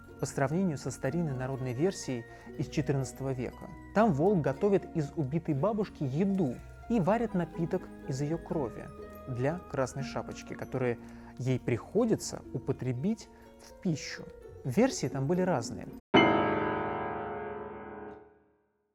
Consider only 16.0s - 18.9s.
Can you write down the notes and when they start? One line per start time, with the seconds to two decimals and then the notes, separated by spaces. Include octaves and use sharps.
16.14 D#1 C#2 G#2 E4 C7 F#7